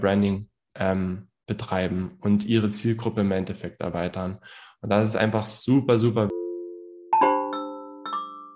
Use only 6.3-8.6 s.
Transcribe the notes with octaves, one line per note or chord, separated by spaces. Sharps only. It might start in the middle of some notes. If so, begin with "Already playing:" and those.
Already playing: F4 A4 C5
A5
D4 G4 C5 B5
E6
E6
D6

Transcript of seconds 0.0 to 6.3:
Branding ähm, betreiben und ihre Zielgruppe im Endeffekt erweitern. Und das ist einfach super, super